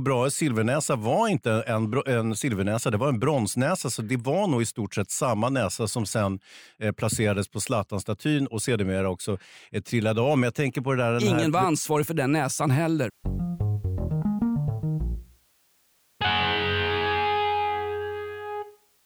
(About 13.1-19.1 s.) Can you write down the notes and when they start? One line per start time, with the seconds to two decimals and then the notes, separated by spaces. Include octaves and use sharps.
13.25 F#1
13.39 F3
13.60 G#2
13.84 F#2
13.98 E1
14.11 D#3
14.25 G#3
14.42 A#3
14.56 D3
14.68 A2
14.83 D#3
15.00 A#1
16.21 G#4 F#5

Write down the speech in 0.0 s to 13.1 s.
Brahes silvernäsa var inte en, en silvernäsa, det var en bronsnäsa. Så det var nog i stort sett samma näsa som sen eh, placerades på Zlatan-statyn och sedermera också eh, trillade av. Men jag tänker på det där... den här- Ingen var ansvarig för den näsan heller.